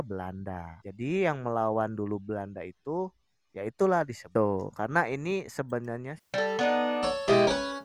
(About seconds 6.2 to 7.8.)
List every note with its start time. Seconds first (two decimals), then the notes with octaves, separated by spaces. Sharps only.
6.34 G3 A4
6.59 B3 D4 D#4
7.03 A4 C#5
7.28 B2 G#3 E4 G4 D#5 G5
7.47 C#4 A#4 B4 C#5